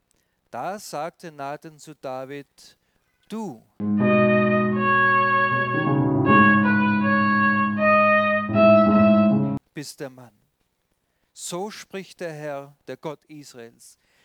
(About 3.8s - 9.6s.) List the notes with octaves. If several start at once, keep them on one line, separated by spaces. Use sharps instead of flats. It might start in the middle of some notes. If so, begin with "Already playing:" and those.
Already playing: G#2
B2 D#5
C#5
B2
D#3
C#3
B2
A2
G#2 C#5
B4
C#5
D#5
A2
G#2 E5
G#2
A2 E5
C#3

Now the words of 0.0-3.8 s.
Da sagte Nathan zu David, du